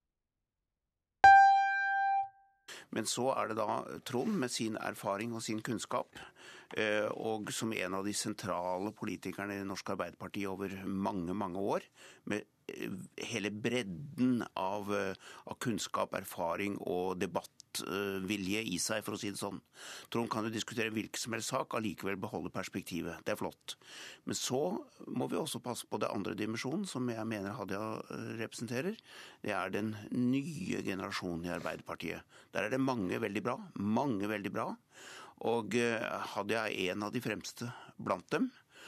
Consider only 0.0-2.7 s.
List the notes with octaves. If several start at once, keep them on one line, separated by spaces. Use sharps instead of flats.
G5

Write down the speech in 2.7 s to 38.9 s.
Men så er det da Trond med sin erfaring og sin kunnskap, eh, og som en av de sentrale politikerne i Norsk Arbeiderparti over mange, mange år, med hele bredden av, av kunnskap, erfaring og debatt vilje i seg, for å si det sånn. Trond kan jo diskutere hvilken som helst sak, allikevel beholde perspektivet. Det er flott. Men så må vi også passe på det andre dimensjonen, som jeg mener Hadia eh, representerer. Det er den nye generasjonen i Arbeiderpartiet. Der er det mange veldig bra. Mange veldig bra. Og eh, Hadia er en av de fremste blant dem.